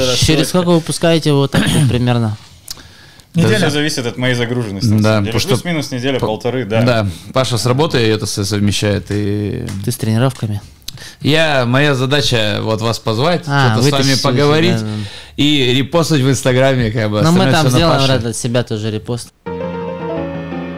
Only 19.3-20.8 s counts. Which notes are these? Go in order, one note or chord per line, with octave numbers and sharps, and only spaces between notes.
F2 A#4
F2 C5
A#4
F2
C5
E3 A#4
E4
E2 C#4
E2
F3 C4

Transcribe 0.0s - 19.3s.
Да-да-да, Через ссылочка. сколько вы выпускаете вот так примерно? Неделя. все зависит от моей загруженности. Да, потому что- Плюс-минус неделя, полторы, да. Да, Паша с работы это со- совмещает. И Ты с тренировками? Я, моя задача вот вас позвать, А, что-то с вами поговорить да, да. и репостить в Инстаграме, как бы. Но мы там сделаем рад от себя тоже репост.